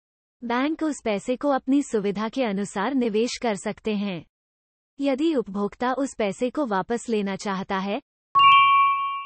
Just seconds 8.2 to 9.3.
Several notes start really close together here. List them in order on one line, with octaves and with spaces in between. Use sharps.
C#6 F7 D7 E7 G7